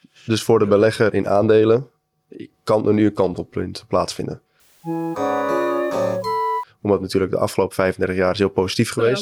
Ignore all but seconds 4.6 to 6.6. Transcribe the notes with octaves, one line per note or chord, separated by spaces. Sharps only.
E3 G#5
G#2 C#4 B4 D5 F#5 D#6
C#3 F4
A2 C3 F#3 C#5
A4 B5 C6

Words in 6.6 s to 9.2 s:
Omdat natuurlijk de afgelopen 35 jaar is heel positief geweest.